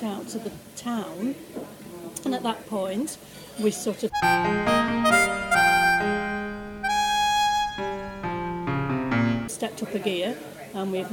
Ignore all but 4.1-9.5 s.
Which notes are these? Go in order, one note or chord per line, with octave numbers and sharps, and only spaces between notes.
G#5
F3 G5
G#3
A#3 D#5
A#3
D#5
G3 F5
F5
F3 G5
G#3
G5
G#5
G3
F3
C#3
C3
A#2